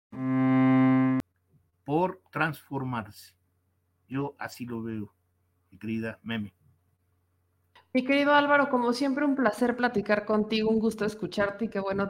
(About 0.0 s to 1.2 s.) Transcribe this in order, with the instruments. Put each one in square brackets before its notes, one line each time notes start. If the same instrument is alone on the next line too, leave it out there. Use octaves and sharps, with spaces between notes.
[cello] C3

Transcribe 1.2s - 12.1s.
por transformarse. Yo así lo veo, mi querida Meme. Mi querido Álvaro, como siempre, un placer platicar contigo, un gusto escucharte y qué bueno